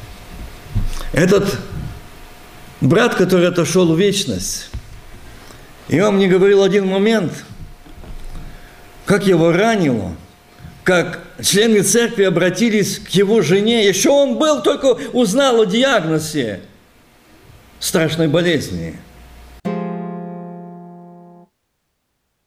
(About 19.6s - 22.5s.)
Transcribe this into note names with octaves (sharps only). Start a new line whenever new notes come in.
F3 G#3 A3 G4 G#4 C5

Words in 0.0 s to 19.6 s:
Этот брат, который отошел в вечность, и он мне говорил один момент, как его ранило– как члены церкви обратились к его жене. Еще он был, только узнал о диагнозе страшной болезни.